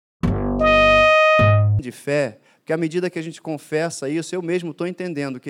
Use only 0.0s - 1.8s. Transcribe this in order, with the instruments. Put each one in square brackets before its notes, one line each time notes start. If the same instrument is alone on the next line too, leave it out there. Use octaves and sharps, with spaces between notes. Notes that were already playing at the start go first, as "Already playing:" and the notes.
[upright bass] G1 G3
[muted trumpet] D#5
[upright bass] G#2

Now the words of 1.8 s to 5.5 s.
de fé? Porque à medida que a gente confessa isso, eu mesmo estou entendendo que